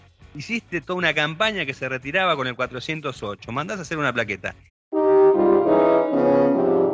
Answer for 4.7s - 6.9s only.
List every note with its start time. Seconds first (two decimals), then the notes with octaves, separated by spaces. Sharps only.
4.93 D#4 G4
5.34 G#2 C3 G3 F4
5.65 E3 C#4 D#4 E4 G#4
6.12 C#3 F3 B3 C#4
6.54 G#2 C3 F3 G3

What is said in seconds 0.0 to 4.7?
hiciste toda una campaña que se retiraba con el 408, mandás a hacer una plaqueta